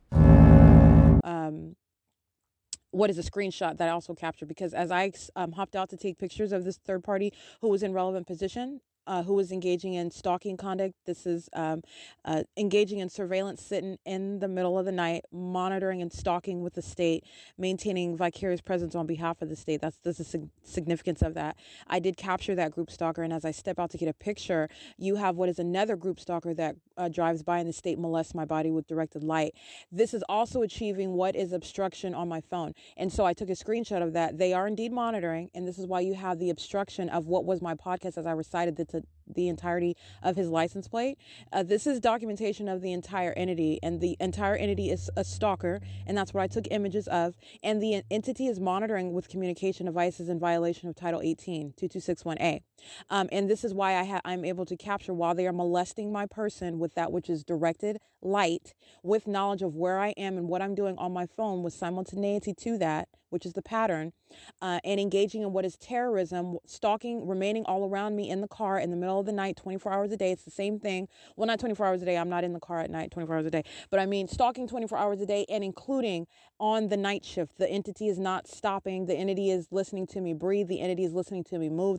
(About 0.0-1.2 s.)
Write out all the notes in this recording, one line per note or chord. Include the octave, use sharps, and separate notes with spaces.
A1 D#2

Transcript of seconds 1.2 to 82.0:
Um, what is a screenshot that I also captured because as I um, hopped out to take pictures of this third party who was in relevant position, uh, who was engaging in stalking conduct. This is um, uh, engaging in surveillance, sitting in the middle of the night, monitoring and stalking with the state, maintaining vicarious presence on behalf of the state. That's, that's the significance of that. I did capture that group stalker, and as I step out to get a picture, you have what is another group stalker that uh, drives by in the state molests my body with directed light. This is also achieving what is obstruction on my phone. And so I took a screenshot of that. They are indeed monitoring, and this is why you have the obstruction of what was my podcast as I recited the the entirety of his license plate. Uh, this is documentation of the entire entity, and the entire entity is a stalker, and that's what I took images of. And the entity is monitoring with communication devices in violation of Title 18, 2261A. Um, and this is why I ha- I'm able to capture while they are molesting my person with that which is directed light, with knowledge of where I am and what I'm doing on my phone, with simultaneity to that, which is the pattern, uh, and engaging in what is terrorism, stalking, remaining all around me in the car in the middle of the night, 24 hours a day. It's the same thing. Well, not 24 hours a day. I'm not in the car at night 24 hours a day, but I mean stalking 24 hours a day and including on the night shift. The entity is not stopping. The entity is listening to me breathe. The entity is listening to me move.